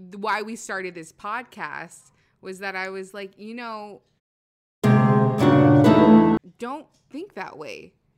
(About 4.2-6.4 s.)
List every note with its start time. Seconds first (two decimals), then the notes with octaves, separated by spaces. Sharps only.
4.83 D2 C3 G#3
5.38 G2 A#2 C#3 D4 F#4
5.84 E2 A3 D#4 E4 B4